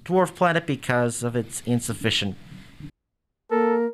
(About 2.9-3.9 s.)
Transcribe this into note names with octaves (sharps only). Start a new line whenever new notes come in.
A#3 A4 A#4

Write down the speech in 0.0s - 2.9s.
dwarf planet because of its insufficient